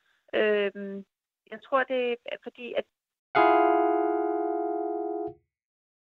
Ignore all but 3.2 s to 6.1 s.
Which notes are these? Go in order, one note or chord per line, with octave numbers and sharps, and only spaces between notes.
E4 F4 G#4 F5 F#5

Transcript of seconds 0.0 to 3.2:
Øh, jeg tror, det er fordi, at